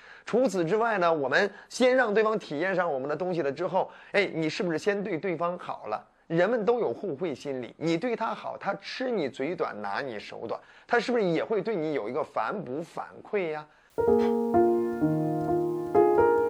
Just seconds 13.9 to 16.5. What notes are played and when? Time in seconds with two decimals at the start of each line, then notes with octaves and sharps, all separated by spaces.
13.98 A#4
14.07 A#3 G#4
14.54 F4
15.01 D#3
15.48 F4
15.95 F4 G#4
16.18 A#4